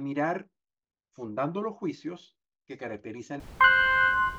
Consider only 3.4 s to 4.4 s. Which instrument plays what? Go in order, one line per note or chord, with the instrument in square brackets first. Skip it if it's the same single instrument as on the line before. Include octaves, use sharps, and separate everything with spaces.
[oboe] C5 [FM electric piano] C6 F#6